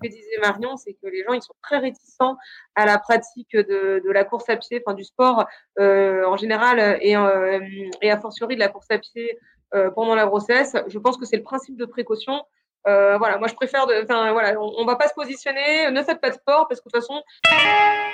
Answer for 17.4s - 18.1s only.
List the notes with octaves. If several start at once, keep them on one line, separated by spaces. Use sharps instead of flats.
E5
D#4
D5
G#4